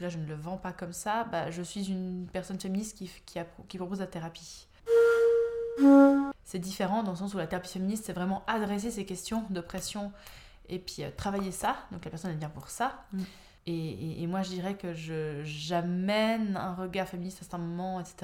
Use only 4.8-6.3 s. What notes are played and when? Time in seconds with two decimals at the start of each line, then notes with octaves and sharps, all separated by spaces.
4.88 A#4
5.79 C#4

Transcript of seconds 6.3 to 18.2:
C'est différent dans le sens où la thérapie féministe, c'est vraiment adresser ces questions d'oppression et puis euh, travailler ça. Donc la personne, elle vient pour ça. Mm. Et, et- et moi, je dirais que j'amène un regard féministe à certains moments, etc.